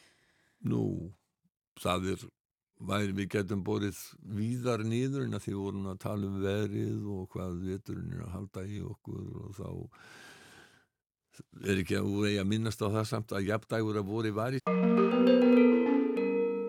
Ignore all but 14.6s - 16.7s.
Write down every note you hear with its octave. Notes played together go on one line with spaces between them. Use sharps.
F#3 A#4
A#3
G4 A#4
B3 B4
B4 C5
B3 A#4
A#4
C4 A4
E4
C#4
G#4
G3 A#4